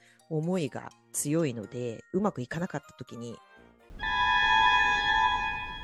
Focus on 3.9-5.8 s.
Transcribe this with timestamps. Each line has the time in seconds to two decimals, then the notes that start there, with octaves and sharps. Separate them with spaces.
4.03 G#5 A5 B5 A6